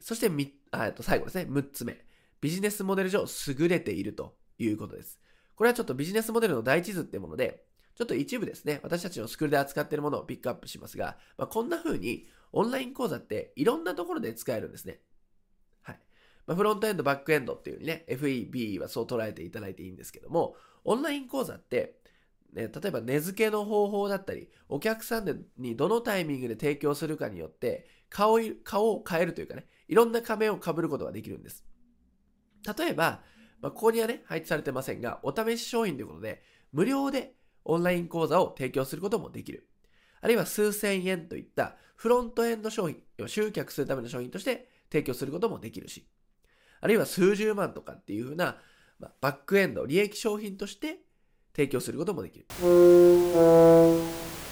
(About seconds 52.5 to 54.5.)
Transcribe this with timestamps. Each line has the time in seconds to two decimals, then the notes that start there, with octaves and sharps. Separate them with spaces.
52.61 F3
53.34 E3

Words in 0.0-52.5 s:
そしてみ、あと最後ですね。6つ目。ビジネスモデル上優れているということです。これはちょっとビジネスモデルの第一図ってもので、ちょっと一部ですね、私たちのスクールで扱っているものをピックアップしますが、まあ、こんな風にオンライン講座っていろんなところで使えるんですね。はい。まあ、フロントエンド、バックエンドっていうにね、FEB はそう捉えていただいていいんですけども、オンライン講座って、ね、例えば値付けの方法だったり、お客さんにどのタイミングで提供するかによって、顔顔を変えるというかね、いろんな仮面を被ることができるんです。例えば、まあ、ここにはね、配置されてませんが、お試し商品ということで、無料でオンライン講座を提供することもできる。あるいは数千円といったフロントエンド商品を、集客するための商品として提供することもできるし、あるいは数十万とかっていうふうな、まあ、バックエンド、利益商品として提供することもできる。